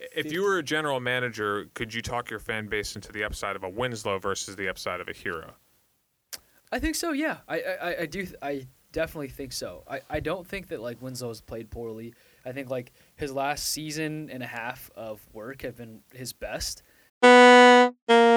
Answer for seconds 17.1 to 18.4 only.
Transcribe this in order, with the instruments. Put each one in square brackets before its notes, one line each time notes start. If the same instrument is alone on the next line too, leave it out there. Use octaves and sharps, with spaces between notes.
[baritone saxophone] B3
A#3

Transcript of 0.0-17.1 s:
If you were a general manager, could you talk your fan base into the upside of a Winslow versus the upside of a Herro? I think so. Yeah, I I, I do. I definitely think so. I, I don't think that like Winslow has played poorly. I think like his last season and a half of work have been his best.